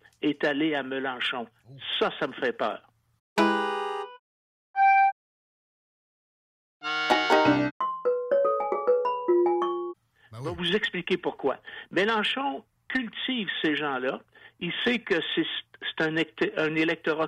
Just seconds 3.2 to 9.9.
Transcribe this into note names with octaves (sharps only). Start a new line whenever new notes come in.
G#3 E4 G4 G#4 B4 A#5
G5
D#3 F#5 F6
D#4 F#4 G#5
D#4 G4 A#4
C2 D4
C6
B4
C#5
A4
G#5
G#4
B4
B5
F4
G#5
C#6